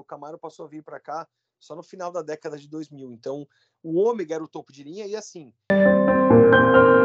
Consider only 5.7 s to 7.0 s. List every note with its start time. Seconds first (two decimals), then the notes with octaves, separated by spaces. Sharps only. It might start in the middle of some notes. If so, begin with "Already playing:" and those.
Already playing: G3 A6
5.85 C4
6.08 C4
6.30 A#2
6.52 C4 G6
6.74 C4 F6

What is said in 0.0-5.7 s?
O Camaro passou a vir para cá só no final da década de 2000. Então, o Ômega era o topo de linha e assim,